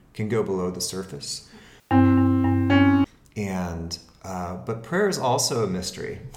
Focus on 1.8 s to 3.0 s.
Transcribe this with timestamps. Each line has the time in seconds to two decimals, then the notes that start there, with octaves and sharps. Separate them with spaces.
1.91 G2 C4
2.17 G2
2.44 G2
2.70 G2 C#4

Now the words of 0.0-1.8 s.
can go below the surface.